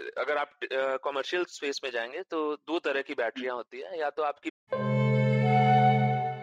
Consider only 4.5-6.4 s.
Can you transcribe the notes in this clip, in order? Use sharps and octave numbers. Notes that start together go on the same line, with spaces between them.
C3 G#3 A4 C5
F#5